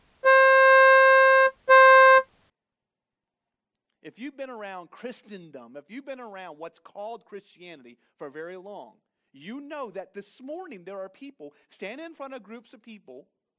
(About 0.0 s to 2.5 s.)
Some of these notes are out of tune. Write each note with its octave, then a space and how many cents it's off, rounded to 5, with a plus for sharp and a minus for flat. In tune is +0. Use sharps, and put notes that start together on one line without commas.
C5 +25
C5 +15